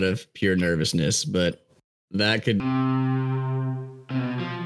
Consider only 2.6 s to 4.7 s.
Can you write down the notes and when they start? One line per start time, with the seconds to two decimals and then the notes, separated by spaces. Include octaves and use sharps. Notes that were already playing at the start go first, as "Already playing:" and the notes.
Already playing: C3
4.10 C3
4.19 B2
4.40 F3